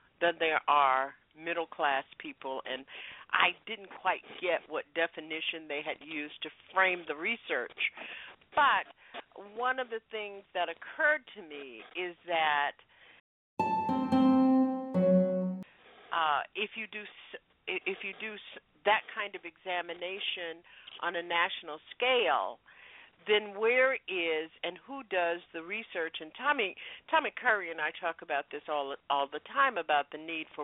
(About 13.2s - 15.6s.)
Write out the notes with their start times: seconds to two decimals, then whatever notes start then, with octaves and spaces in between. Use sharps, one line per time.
13.59 A5
13.89 C4
14.12 C4
14.94 F#3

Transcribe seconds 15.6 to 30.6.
uh, if you do if you do that kind of examination on a national scale, then where is and who does the research? And Tommy Tommy Curry and I talk about this all all the time about the need for